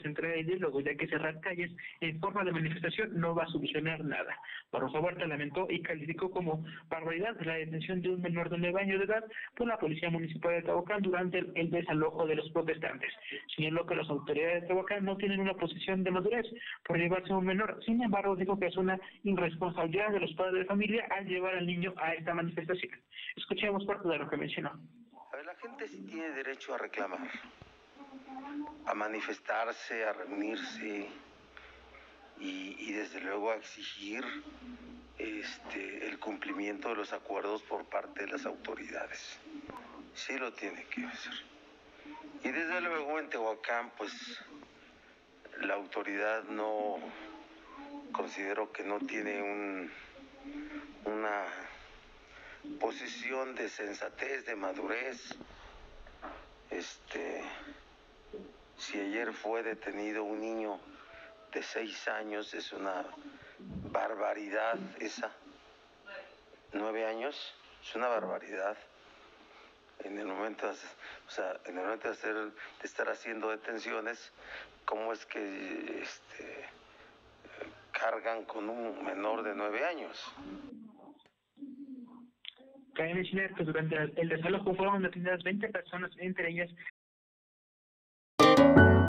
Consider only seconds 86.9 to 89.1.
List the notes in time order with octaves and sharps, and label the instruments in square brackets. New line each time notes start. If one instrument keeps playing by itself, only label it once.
[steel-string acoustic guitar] D#3 C4 [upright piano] D6
[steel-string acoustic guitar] E2 [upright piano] C#4
[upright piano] F#2 A3 F#6